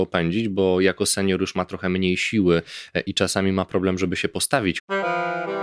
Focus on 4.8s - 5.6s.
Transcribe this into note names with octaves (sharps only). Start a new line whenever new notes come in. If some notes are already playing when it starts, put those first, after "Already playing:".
G3
E3 F3
C3 E3 G3